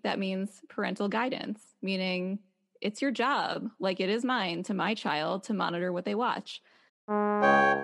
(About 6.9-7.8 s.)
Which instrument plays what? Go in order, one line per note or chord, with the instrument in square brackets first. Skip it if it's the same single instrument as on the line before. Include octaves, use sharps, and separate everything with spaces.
[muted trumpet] G#3
[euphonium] C#2 [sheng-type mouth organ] C#5 G5